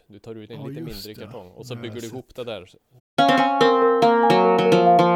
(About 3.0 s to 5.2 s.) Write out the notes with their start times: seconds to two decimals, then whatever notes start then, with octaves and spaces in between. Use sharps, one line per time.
3.18 C#4 F5
3.29 C4
3.37 C#4 G#5
3.61 C4 A#4
3.82 A#4
4.02 A#3 F5
4.23 G#5
4.30 F#3
4.45 A#4
4.58 F#3
4.66 A#4
4.72 F3
4.87 F5
4.99 F3